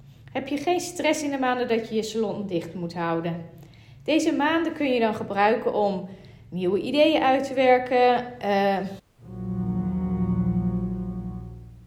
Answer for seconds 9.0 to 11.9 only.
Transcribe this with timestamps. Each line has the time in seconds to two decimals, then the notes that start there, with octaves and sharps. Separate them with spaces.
9.20 A#1 D#2 F3 F#3